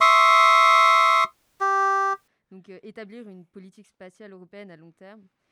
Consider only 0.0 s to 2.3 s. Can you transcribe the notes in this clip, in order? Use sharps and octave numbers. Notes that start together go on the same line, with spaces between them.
E5 C6 C#6 D#6
G4